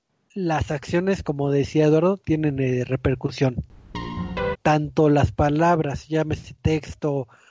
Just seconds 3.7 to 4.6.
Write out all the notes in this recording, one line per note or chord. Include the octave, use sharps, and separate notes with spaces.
A#1 A#5 C6
F#2 F3 F#3
A1 D2 G3 B4 C5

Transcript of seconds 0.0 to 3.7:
las acciones, como decía Eduardo, tienen eh, repercusión.